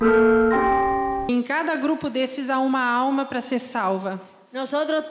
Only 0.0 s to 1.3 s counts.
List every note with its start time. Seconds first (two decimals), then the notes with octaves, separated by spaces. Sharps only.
0.01 A#3 A4 E6 F6 G6
0.51 C#4 G4 G5 C6 A#6